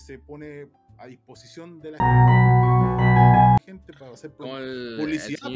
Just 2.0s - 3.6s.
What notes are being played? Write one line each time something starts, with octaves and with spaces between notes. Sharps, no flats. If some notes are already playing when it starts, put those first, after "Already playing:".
Already playing: B1 A#5
B2
B1 B5
F#3
B2 C#6
B1
B1 B5
B2 G#5
B2 G#5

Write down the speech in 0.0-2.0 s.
se pone a disposición de la